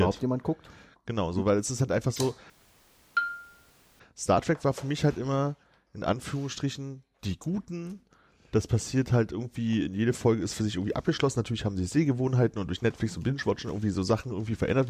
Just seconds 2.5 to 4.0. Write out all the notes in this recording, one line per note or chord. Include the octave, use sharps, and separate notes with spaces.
F6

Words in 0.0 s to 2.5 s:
überhaupt jemand guckt. Genau, so, weil es ist halt einfach so,